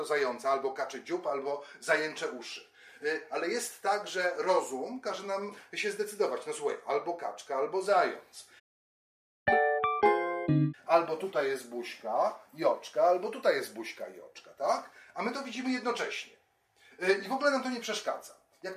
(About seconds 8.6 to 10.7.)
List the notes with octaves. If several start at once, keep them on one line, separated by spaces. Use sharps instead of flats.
A4 D5 F#5 G5
D6
F4 G#4 B4 C5 F5 G#5 C6
D3 C4 D#4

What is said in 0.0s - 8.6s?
zająca, albo kaczy dziób, albo zajęcze uszy. Y, ale jest tak, że rozum każe nam się zdecydować. No słuchaj, albo kaczka, albo zając.